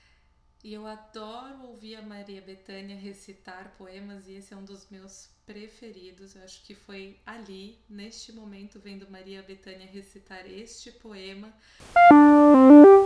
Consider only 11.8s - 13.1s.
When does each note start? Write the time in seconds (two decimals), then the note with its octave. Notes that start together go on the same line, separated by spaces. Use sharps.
11.96 F5
12.11 D4
12.54 C4
12.70 D4
12.84 G4